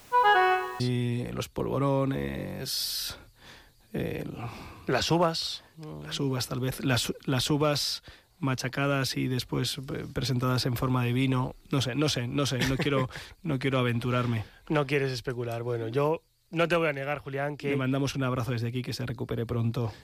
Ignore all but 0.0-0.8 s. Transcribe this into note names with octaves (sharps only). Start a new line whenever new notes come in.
B4
G#4
F#4